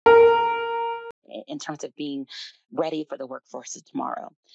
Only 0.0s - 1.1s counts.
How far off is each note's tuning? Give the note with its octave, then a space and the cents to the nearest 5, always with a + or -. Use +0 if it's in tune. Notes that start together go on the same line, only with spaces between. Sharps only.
A#4 -10